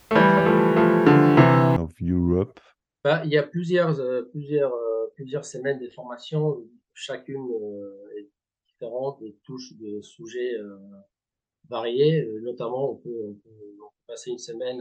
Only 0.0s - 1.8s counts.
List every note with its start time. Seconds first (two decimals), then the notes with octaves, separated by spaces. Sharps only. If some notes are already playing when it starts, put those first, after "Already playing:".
0.11 A3
0.15 E3 G3
0.37 G3
0.46 F3 A3
0.76 F3 A3
1.07 D3 F3
1.37 C3 E3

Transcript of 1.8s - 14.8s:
of Europe? Bah, Il y a plusieurs, euh, plusieurs, plusieurs semaines de formation. Chacune est différente et touche des sujets variés. Notamment, on peut, on peut, passer une semaine